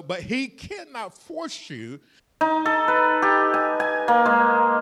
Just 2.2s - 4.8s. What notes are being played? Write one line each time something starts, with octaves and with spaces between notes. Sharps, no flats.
D#4
A4
B4
G4
G#5
G#5
A#3
G#3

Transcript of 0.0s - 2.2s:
But He cannot force you